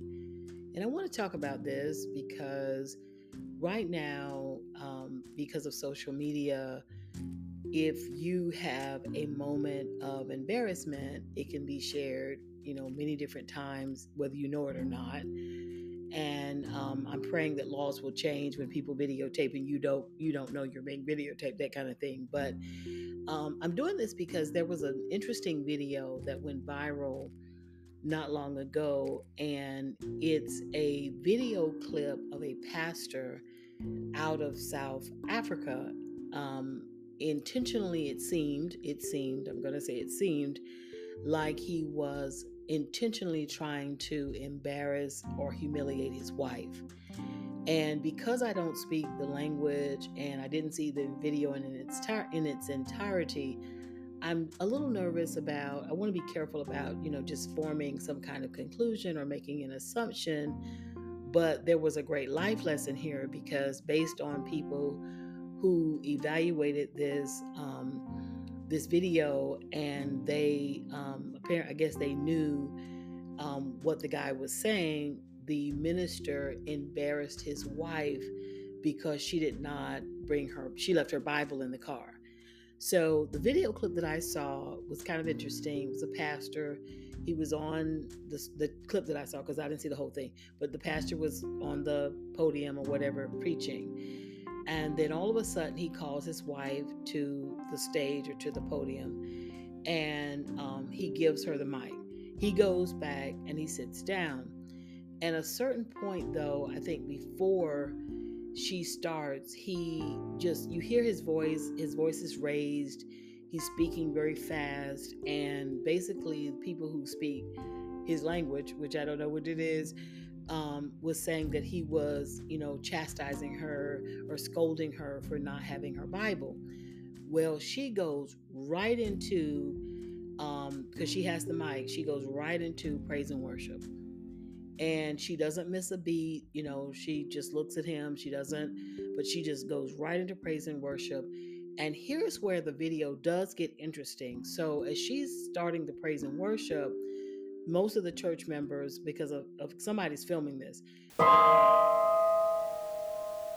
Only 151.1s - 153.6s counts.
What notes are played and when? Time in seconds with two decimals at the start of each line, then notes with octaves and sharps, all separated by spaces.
151.19 D#5 E5 G#5 C6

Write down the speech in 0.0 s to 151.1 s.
And I want to talk about this because right now, um, because of social media, if you have a moment of embarrassment, it can be shared you know, many different times, whether you know it or not. And um, I'm praying that laws will change when people videotape and you don't you don't know you're being videotaped, that kind of thing. But um, I'm doing this because there was an interesting video that went viral not long ago, and it's a video clip of a pastor out of South Africa. Um, intentionally, it seemed, it seemed, I'm going to say it seemed like he was intentionally trying to embarrass or humiliate his wife. And because I don't speak the language and I didn't see the video in its in its entirety, I'm a little nervous about I want to be careful about, you know, just forming some kind of conclusion or making an assumption. But there was a great life lesson here because based on people who evaluated this um, this video and they um i guess they knew um, what the guy was saying the minister embarrassed his wife because she did not bring her she left her bible in the car. So the video clip that i saw was kind of interesting. It was a pastor. He was on the, the clip that i saw because i didn't see the whole thing but the pastor was on the podium or whatever preaching and then all of a sudden, he calls his wife to the stage or to the podium and um, he gives her the mic. He goes back and he sits down. At a certain point, though, I think before she starts, he just, you hear his voice, his voice is raised. He's speaking very fast. And basically, people who speak his language, which I don't know what it is, um, was saying that he was, you know, chastising her or scolding her for not having her Bible. Well, she goes right into, because um, she has the mic, she goes right into praise and worship. And she doesn't miss a beat, you know, she just looks at him. She doesn't, but she just goes right into praise and worship. And here's where the video does get interesting. So, as she's starting the praise and worship, most of the church members, because of, of somebody's filming this,